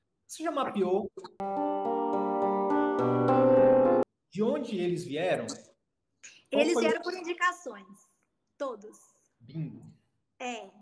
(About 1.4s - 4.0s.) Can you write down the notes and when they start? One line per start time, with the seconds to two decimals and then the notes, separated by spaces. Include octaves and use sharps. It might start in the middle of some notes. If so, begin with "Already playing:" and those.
Already playing: G3
1.57 D4
1.85 A#3
2.13 G3
2.42 G3
2.70 D4
2.99 B2
3.28 C4
3.56 G#3
3.85 F4